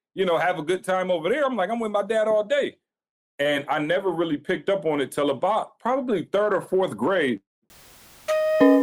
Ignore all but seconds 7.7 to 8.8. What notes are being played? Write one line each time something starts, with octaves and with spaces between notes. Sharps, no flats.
D#5
C#4 B4